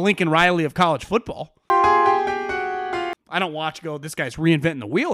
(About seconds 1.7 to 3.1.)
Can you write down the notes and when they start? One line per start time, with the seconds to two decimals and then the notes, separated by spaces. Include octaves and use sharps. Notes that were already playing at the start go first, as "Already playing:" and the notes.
Already playing: F4 G4 G5
1.84 G#4 G#5
2.06 G4 G5
2.27 G4 G5
2.49 F#4 F#5
2.93 F4 F5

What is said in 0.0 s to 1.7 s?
Lincoln Riley of college football.